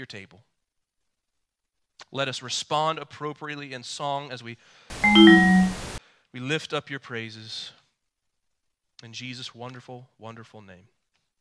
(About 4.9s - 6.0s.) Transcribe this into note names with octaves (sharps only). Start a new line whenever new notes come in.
G#3
E4
F#3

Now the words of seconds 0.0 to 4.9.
your table. Let us respond appropriately in song as we,